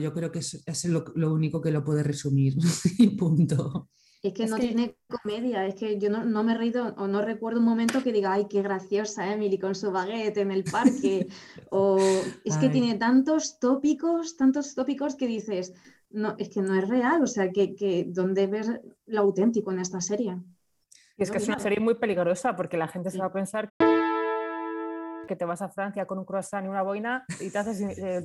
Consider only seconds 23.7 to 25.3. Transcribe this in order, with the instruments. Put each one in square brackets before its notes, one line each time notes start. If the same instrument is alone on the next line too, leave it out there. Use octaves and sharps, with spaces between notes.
[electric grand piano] E4 A4